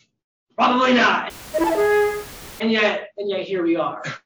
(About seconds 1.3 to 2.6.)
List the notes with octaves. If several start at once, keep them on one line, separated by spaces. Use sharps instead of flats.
D#5
E4
A5
E5
G#4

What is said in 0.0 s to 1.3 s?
Probably not.